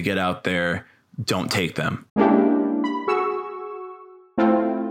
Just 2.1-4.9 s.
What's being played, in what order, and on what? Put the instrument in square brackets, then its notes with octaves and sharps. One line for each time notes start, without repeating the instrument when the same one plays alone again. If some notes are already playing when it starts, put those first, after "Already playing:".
[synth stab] G#3 A#3 C#4 D4 E4 G4
B5
F#4 G#4 C#6 E6
A3 C4 E4 F4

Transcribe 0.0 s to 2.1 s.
get out there, don't take them.